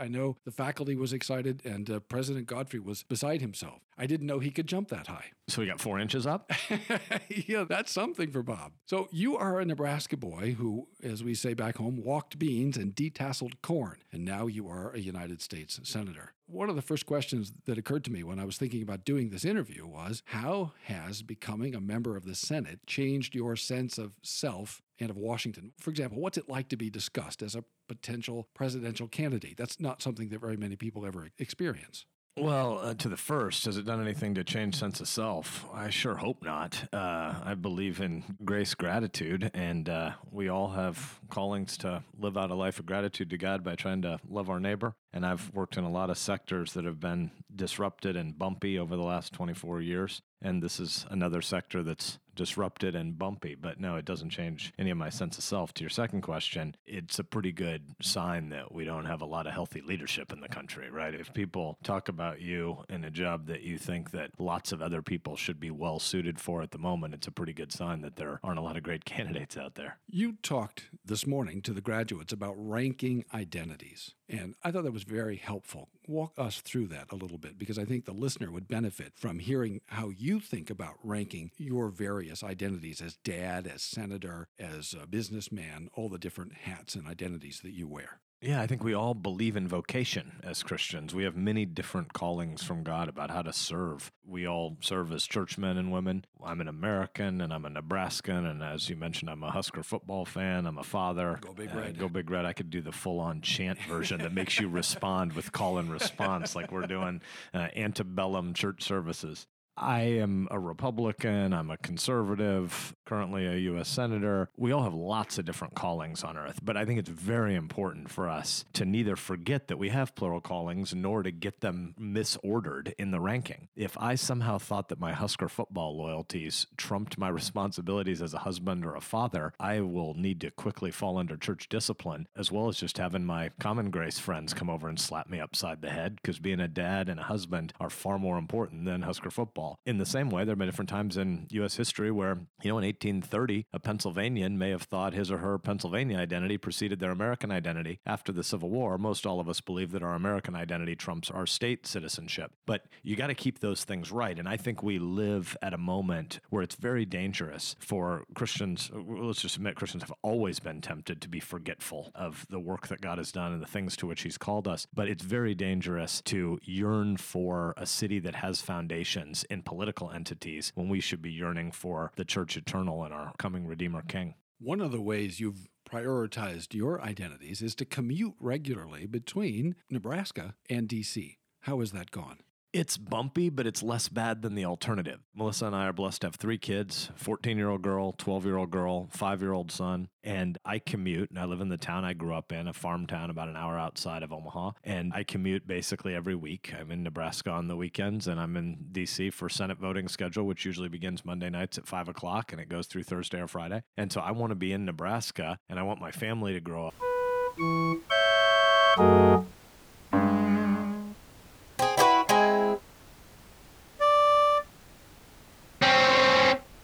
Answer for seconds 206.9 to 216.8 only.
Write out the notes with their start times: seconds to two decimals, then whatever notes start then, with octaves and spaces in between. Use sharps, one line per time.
207.01 B4
207.59 E3 C#6
208.10 C#5 E5 C#6 G6
208.98 F#2 A3 F#4 G#4 A#4 D#5
210.13 G2 G#3
211.79 C4 G#4
211.97 E4 F#4 G4 B4
212.29 G#3 C4 E4 G#5
214.00 D5
215.82 C4 C#4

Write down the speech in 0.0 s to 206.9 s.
I know the faculty was excited, and uh, President Godfrey was beside himself. I didn't know he could jump that high. So we got four inches up? yeah, that's something for Bob. So you are a Nebraska boy who, as we say back home, walked beans and detasseled corn, and now you are a United States Senator. One of the first questions that occurred to me when I was thinking about doing this interview was how has becoming a member of the Senate changed your sense of self and of Washington? For example, what's it like to be discussed as a potential presidential candidate? That's not something that very many people ever experience. Well, uh, to the first, has it done anything to change sense of self? I sure hope not. Uh, I believe in grace, gratitude, and uh, we all have callings to live out a life of gratitude to God by trying to love our neighbor. And I've worked in a lot of sectors that have been disrupted and bumpy over the last 24 years. And this is another sector that's disrupted and bumpy. But no, it doesn't change any of my sense of self. To your second question, it's a pretty good sign that we don't have a lot of healthy leadership in the country, right? If people talk about you in a job that you think that lots of other people should be well suited for at the moment, it's a pretty good sign that there aren't a lot of great candidates out there. You talked this morning to the graduates about ranking identities. And I thought that was very helpful. Walk us through that a little bit because I think the listener would benefit from hearing how you think about ranking your various identities as dad, as senator, as a businessman, all the different hats and identities that you wear. Yeah, I think we all believe in vocation as Christians. We have many different callings from God about how to serve. We all serve as churchmen and women. I'm an American and I'm a Nebraskan. And as you mentioned, I'm a Husker football fan. I'm a father. Go Big Red. Uh, go Big Red. I could do the full on chant version that makes you respond with call and response like we're doing uh, antebellum church services. I am a Republican. I'm a conservative, currently a U.S. Senator. We all have lots of different callings on earth, but I think it's very important for us to neither forget that we have plural callings nor to get them misordered in the ranking. If I somehow thought that my Husker football loyalties trumped my responsibilities as a husband or a father, I will need to quickly fall under church discipline, as well as just having my common grace friends come over and slap me upside the head because being a dad and a husband are far more important than Husker football football. In the same way, there have been different times in U.S. history where, you know, in 1830, a Pennsylvanian may have thought his or her Pennsylvania identity preceded their American identity. After the Civil War, most all of us believe that our American identity trumps our state citizenship. But you got to keep those things right. And I think we live at a moment where it's very dangerous for Christians. Uh, let's just admit Christians have always been tempted to be forgetful of the work that God has done and the things to which He's called us. But it's very dangerous to yearn for a city that has foundations in political entities when we should be yearning for the church eternal and our coming Redeemer King. One of the ways you've prioritized your identities is to commute regularly between Nebraska and DC. How has that gone? It's bumpy, but it's less bad than the alternative. Melissa and I are blessed to have three kids 14 year old girl, 12 year old girl, five year old son. And I commute, and I live in the town I grew up in, a farm town about an hour outside of Omaha. And I commute basically every week. I'm in Nebraska on the weekends, and I'm in DC for Senate voting schedule, which usually begins Monday nights at five o'clock and it goes through Thursday or Friday. And so I want to be in Nebraska, and I want my family to grow